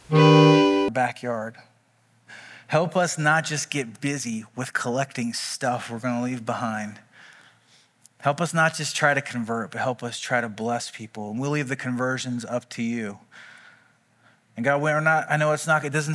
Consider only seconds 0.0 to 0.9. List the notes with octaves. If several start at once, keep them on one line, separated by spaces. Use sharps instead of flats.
D#3 D4 G4 B4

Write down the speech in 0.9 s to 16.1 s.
backyard. Help us not just get busy with collecting stuff we're going to leave behind. Help us not just try to convert, but help us try to bless people. And we'll leave the conversions up to you. And God, we're not, I know it's not, it doesn't